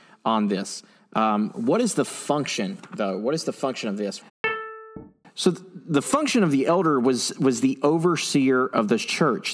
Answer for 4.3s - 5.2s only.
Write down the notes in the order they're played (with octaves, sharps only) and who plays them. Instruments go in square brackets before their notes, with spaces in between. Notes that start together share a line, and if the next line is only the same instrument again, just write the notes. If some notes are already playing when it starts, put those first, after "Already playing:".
[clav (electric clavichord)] A4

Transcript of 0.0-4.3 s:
on this. Um, what is the function, though? What is the function of this?